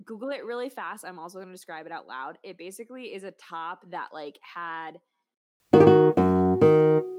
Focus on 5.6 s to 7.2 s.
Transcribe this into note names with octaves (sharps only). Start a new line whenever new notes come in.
D#3 F#4
G4
F#4
F#2 F#4
D#3